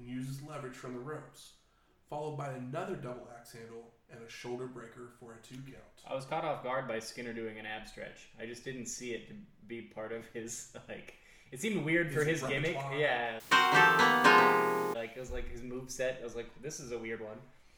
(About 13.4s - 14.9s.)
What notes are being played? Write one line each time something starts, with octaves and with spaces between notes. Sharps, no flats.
C4 F#4 A#4 C5
D#3 F3 G4 A4
A#3 B3
F3 G#3 D#4 F4
C3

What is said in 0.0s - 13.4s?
uses leverage from the ropes, followed by another double axe handle and a shoulder breaker for a two count. I was caught off guard by Skinner doing an ab stretch. I just didn't see it to be part of his like. It seemed weird for His his gimmick. Yeah,